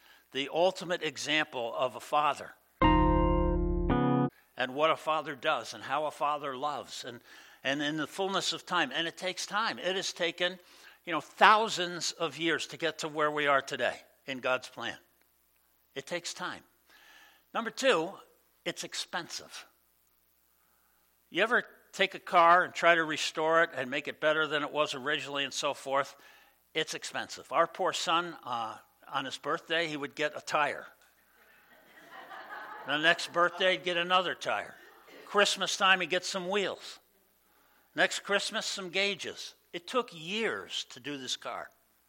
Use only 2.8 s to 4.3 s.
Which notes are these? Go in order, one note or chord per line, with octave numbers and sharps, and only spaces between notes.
E1 C#2 F3 D#4 C5 A#5
C#3 B3